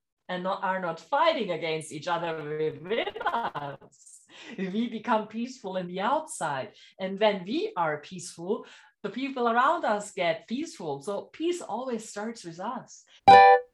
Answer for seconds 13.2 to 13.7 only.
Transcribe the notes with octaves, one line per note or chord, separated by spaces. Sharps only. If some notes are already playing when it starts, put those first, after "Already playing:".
B4 D5 G5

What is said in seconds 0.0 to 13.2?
and not, are not fighting against each other within us. We become peaceful in the outside. And when we are peaceful, the people around us get peaceful. So peace always starts with us.